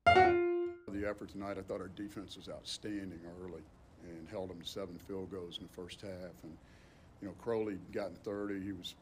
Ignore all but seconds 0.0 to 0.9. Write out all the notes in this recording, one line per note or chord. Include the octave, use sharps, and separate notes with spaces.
F5
F#4
F4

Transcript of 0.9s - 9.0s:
of the effort tonight. I thought our defense was outstanding early and held them to seven field goals in the first half. And you know, Crowley got in 30. He was